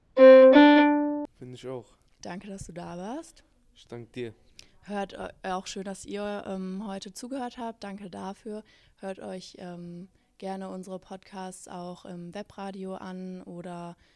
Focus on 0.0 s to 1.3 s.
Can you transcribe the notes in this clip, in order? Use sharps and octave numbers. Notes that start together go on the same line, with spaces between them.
C4
D4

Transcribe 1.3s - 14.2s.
Finde ich auch. Danke, dass du da warst. Ich danke dir. Hört äh, auch schön, dass ihr ähm, heute zugehört habt. Danke dafür. Hört euch ähm, gerne unsere Podcasts auch im Webradio an oder